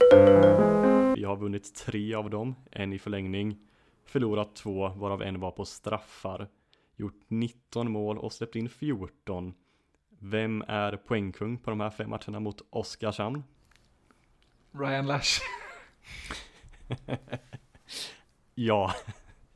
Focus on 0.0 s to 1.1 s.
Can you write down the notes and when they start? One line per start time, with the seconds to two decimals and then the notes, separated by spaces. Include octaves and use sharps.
0.01 B4
0.11 G2 C5
0.27 B4
0.35 E3
0.43 C5
0.58 G#3
0.83 C4